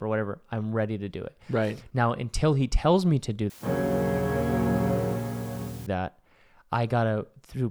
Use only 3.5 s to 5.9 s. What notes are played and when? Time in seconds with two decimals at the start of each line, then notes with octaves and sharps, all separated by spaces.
3.62 A#1 D#2 C#3 F#3